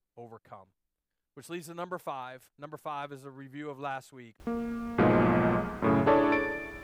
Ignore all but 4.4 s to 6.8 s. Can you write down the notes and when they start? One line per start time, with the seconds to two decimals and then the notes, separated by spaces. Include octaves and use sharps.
4.47 A#3
4.98 B1 G#2 B2 F3 G#3 A#3
5.82 F#2 A2 C#3
6.06 D4 E4 G#4 A4 C#5 D5
6.32 A6 D7